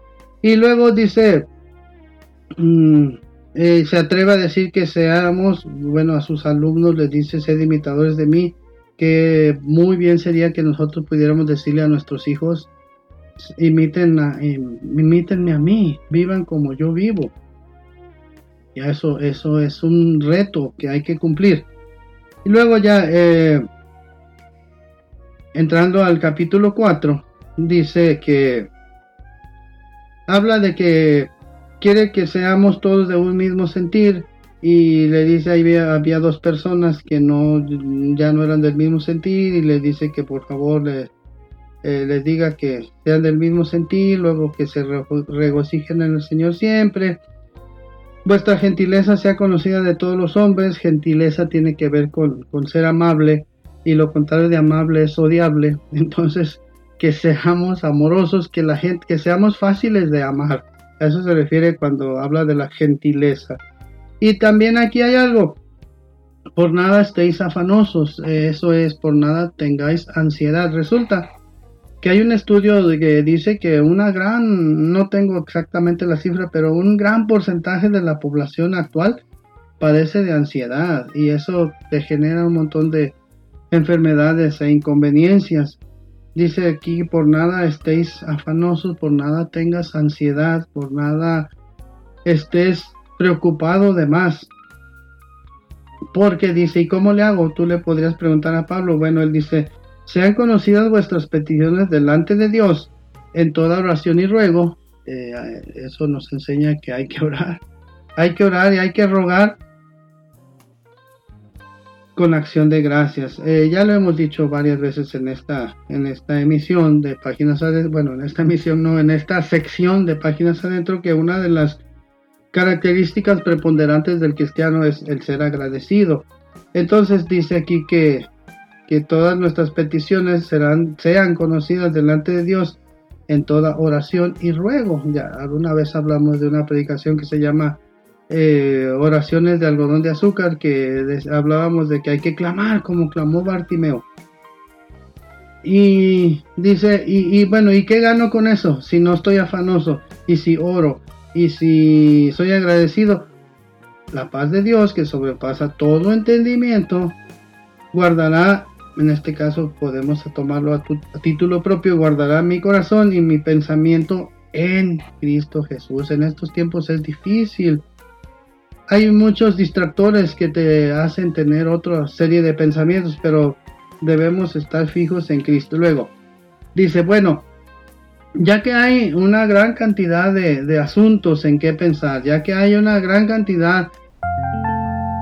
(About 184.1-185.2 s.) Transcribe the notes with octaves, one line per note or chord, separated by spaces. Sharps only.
F2 F5
C3
G5
A3
A3 A5
F2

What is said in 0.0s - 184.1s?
Y luego dice, mm, eh, se atreve a decir que seamos, bueno, a sus alumnos les dice, sed imitadores de mí, que muy bien sería que nosotros pudiéramos decirle a nuestros hijos, imiten a, imítenme a mí, vivan como yo vivo. Ya eso, eso es un reto que hay que cumplir. Y luego ya, eh, entrando al capítulo 4, dice que habla de que quiere que seamos todos de un mismo sentir y le dice ahí había, dos personas que no ya no eran del mismo sentir y le dice que por favor le, eh, les diga que sean del mismo sentir luego que se regocijen en el Señor siempre vuestra gentileza sea conocida de todos los hombres. Gentileza tiene que ver con, con ser amable y lo contrario de amable es odiable. Entonces, que seamos amorosos, que la gente, que seamos fáciles de amar. A eso se refiere cuando habla de la gentileza. Y también aquí hay algo. Por nada estéis afanosos. Eso es, por nada tengáis ansiedad. Resulta que hay un estudio que dice que una gran, no tengo exactamente la cifra, pero un gran porcentaje de la población actual padece de ansiedad y eso te genera un montón de enfermedades e inconveniencias. Dice aquí, por nada estéis afanosos, por nada tengas ansiedad, por nada estés preocupado de más. Porque dice, ¿y cómo le hago? Tú le podrías preguntar a Pablo. Bueno, él dice, sean conocidas vuestras peticiones delante de Dios en toda oración y ruego. Eh, eso nos enseña que hay que orar. Hay que orar y hay que rogar con acción de gracias. Eh, ya lo hemos dicho varias veces en esta, en esta emisión de Páginas Adentro, bueno, en esta emisión no, en esta sección de Páginas Adentro, que una de las características preponderantes del cristiano es el ser agradecido. Entonces dice aquí que, que todas nuestras peticiones serán, sean conocidas delante de Dios en toda oración y ruego. Ya alguna vez hablamos de una predicación que se llama eh, oraciones de algodón de azúcar que hablábamos de que hay que clamar como clamó Bartimeo. Y dice, y, bueno, ¿y qué gano con eso? Si no estoy afanoso, y si oro, y si soy agradecido, la paz de Dios que sobrepasa todo entendimiento, guardará, en este caso podemos tomarlo a, título propio, guardará mi corazón y mi pensamiento en Cristo Jesús. En estos tiempos es difícil hay muchos distractores que te hacen tener otra serie de pensamientos, pero debemos estar fijos en Cristo. Luego, dice, bueno, ya que hay una gran cantidad de, asuntos en qué pensar, ya que hay una gran cantidad